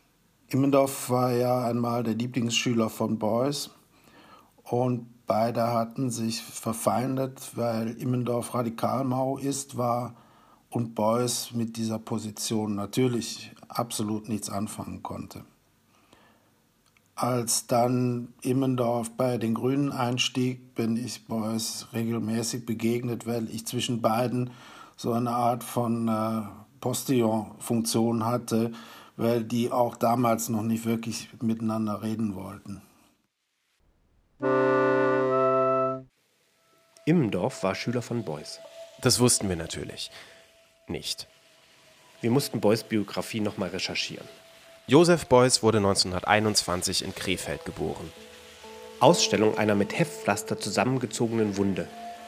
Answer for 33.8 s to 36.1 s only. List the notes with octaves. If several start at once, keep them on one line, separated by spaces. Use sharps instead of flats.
C3 D4
E5